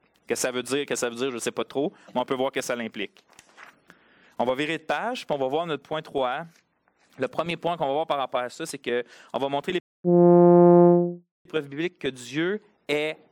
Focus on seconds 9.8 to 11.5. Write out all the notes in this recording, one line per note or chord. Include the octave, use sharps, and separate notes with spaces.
F3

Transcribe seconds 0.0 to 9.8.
que ça veut dire, que ça veut dire, je ne sais pas trop, mais on peut voir que ça l'implique. On va virer de page, puis on va voir notre point 3. Le premier point qu'on va voir par rapport à ça, c'est qu'on va montrer les